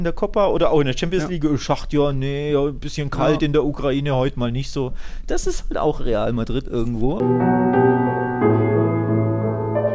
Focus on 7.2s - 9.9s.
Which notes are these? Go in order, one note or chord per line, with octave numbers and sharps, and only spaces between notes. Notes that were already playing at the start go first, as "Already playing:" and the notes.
Already playing: B2 E3 G4
F#3 F#4
B2 G4
B3
A2 G#4
E3
A2
A3
D5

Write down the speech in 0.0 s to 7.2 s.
in der Copa oder auch in der Champions League. Schacht, ja, nee, ein bisschen kalt in der Ukraine, heute mal nicht so. Das ist halt auch Real Madrid irgendwo.